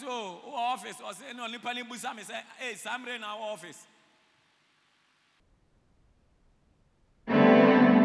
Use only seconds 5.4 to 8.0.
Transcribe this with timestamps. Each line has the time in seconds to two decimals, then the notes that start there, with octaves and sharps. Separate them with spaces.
7.29 D3 G3 A3 B3 C4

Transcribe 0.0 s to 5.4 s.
o wowɔ office ɔse ne onipa no busa me sɛ ei saa mmerɛ na wɔ office